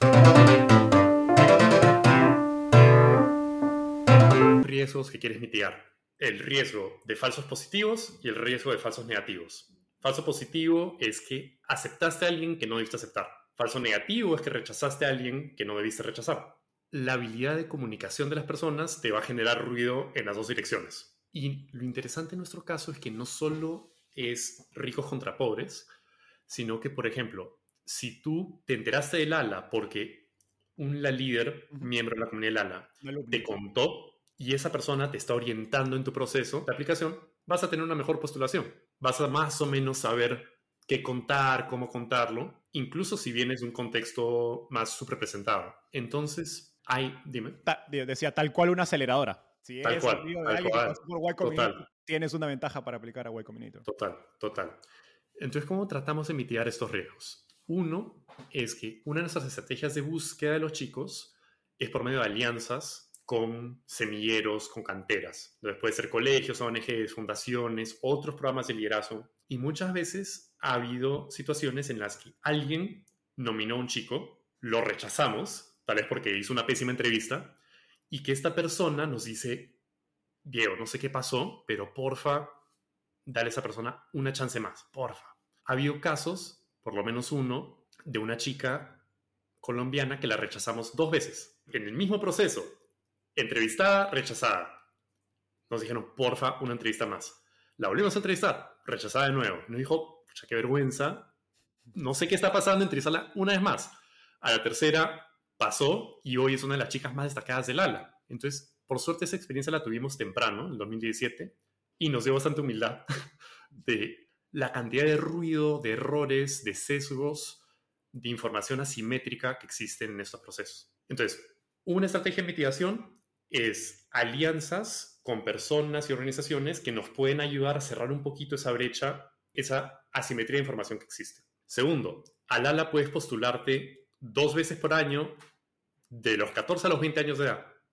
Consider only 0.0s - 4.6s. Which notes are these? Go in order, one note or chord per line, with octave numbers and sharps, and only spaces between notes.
C3 C4
B2 D3
C3 E3 E4
B2 D3 D4
C3 C4
A2
G2 D4
F4
D3 F3 E4
E3 G3
F3 A3
E3 G3
D3 F3 F4
C3 E3
E4
D4
B2 D3 E4
C4
D4
D4
B2 D3 C4
B2 E4
C3 G4
A4